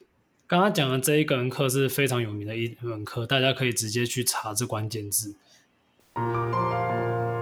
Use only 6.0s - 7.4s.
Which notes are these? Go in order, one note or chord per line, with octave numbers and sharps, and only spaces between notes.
A#2 A#5
D6
F3 C6
F5
A#2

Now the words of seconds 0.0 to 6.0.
刚刚讲的这一个课是非常有名的一门课，大家可以直接去查这关键字。